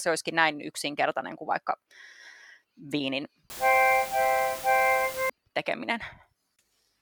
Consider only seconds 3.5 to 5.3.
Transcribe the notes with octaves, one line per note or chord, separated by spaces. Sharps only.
C5 E5 G5
C5 E5 G5
C5 E5 G5
C5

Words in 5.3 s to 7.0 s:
tekeminen.